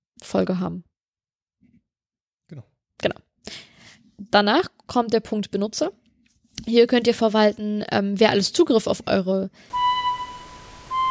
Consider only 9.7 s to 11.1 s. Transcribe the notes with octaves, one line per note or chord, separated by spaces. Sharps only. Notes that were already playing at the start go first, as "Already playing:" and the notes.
B5
C6